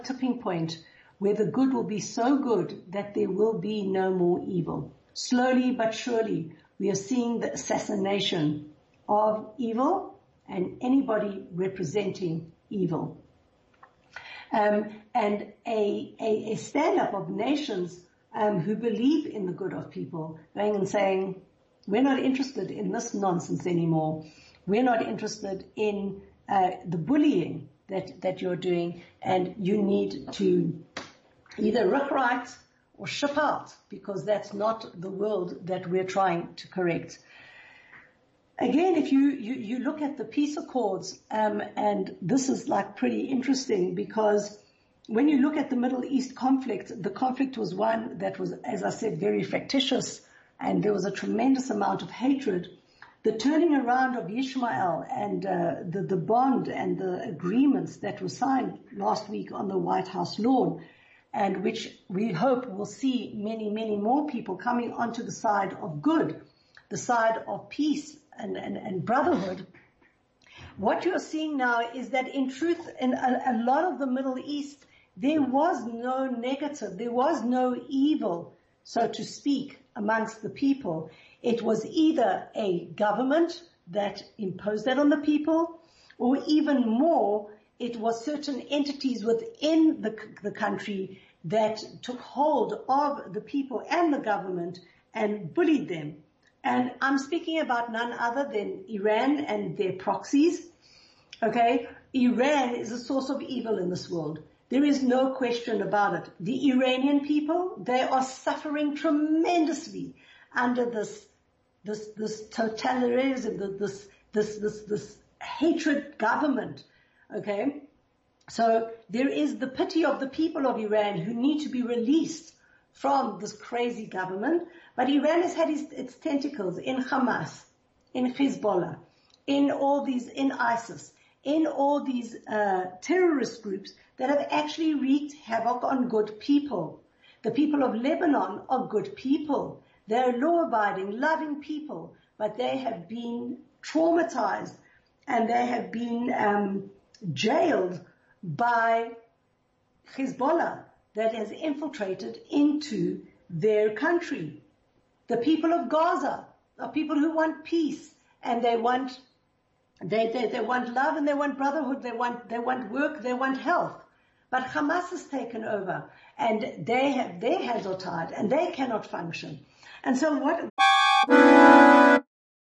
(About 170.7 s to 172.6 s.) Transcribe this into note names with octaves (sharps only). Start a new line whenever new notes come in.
G5 G#5 C#6 D6
B3 C#4 D4 E4 B4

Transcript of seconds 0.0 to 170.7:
tipping point where the good will be so good that there will be no more evil. Slowly but surely, we are seeing the assassination of evil and anybody representing evil. Um, and a, a, a stand-up of nations um, who believe in the good of people, going and saying, we're not interested in this nonsense anymore. We're not interested in uh, the bullying that that you're doing, and you need to either rewrite or ship out because that's not the world that we're trying to correct. Again, if you, you, you look at the peace accords, um, and this is like pretty interesting because when you look at the Middle East conflict, the conflict was one that was, as I said, very factitious and there was a tremendous amount of hatred the turning around of Ishmael and uh, the, the bond and the agreements that were signed last week on the White House lawn and which we hope will see many, many more people coming onto the side of good, the side of peace and, and, and brotherhood. What you're seeing now is that in truth, in a, a lot of the Middle East, there was no negative, there was no evil, so to speak, amongst the people. It was either a government that imposed that on the people, or even more, it was certain entities within the, the country that took hold of the people and the government and bullied them. And I'm speaking about none other than Iran and their proxies. Okay. Iran is a source of evil in this world. There is no question about it. The Iranian people, they are suffering tremendously under this this, this totalitarianism, this, this, this, this hatred government. Okay. So there is the pity of the people of Iran who need to be released from this crazy government. But Iran has had its, its tentacles in Hamas, in Hezbollah, in all these, in ISIS, in all these uh, terrorist groups that have actually wreaked havoc on good people. The people of Lebanon are good people. They're law-abiding, loving people, but they have been traumatized and they have been um, jailed by Hezbollah that has infiltrated into their country. The people of Gaza are people who want peace and they want they, they, they want love and they want brotherhood, they want, they want work, they want health. But Hamas has taken over and they have, their hands are tied and they cannot function. And so what,